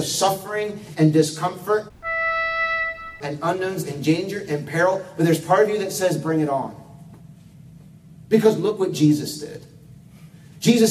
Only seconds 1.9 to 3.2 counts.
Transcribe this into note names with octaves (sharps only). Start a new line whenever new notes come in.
E5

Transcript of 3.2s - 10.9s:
and unknowns and danger and peril. But there's part of you that says, bring it on. Because look what Jesus did. Jesus